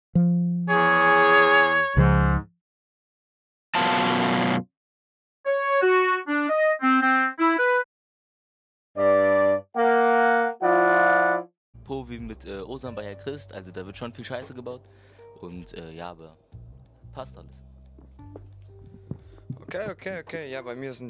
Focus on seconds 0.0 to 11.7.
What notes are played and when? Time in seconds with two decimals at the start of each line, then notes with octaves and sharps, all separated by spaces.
0.15 F3
0.69 E2 G#4 C#5
1.97 C#2 G#2 C#3 F3
3.75 F#2 B2 F4 A5
5.45 C#5
5.82 F#4
6.28 D4
6.49 D#5
6.81 C4
7.01 C4
7.39 E4
7.58 B4
8.97 G2 D5
9.77 A#3 F#5
10.63 F3 E4 F4 D5 F#5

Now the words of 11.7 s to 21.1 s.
Povi mit äh, Osan bei Herr Christ. Also da wird schon viel Scheiße gebaut. Und äh, ja, aber passt alles. Okay, okay, okay. Ja, bei mir sind